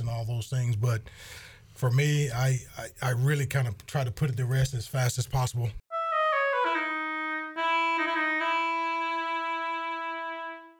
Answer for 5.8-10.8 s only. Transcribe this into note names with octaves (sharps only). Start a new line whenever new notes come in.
E5
D#5
C#5
B4
E4
D#4
E4
D#4
E4
D#4
E4